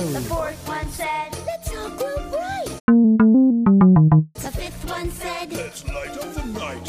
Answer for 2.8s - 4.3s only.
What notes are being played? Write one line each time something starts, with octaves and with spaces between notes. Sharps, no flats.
A#3
A3
A3
C4
A#3
G3
F#3
D#3
D#3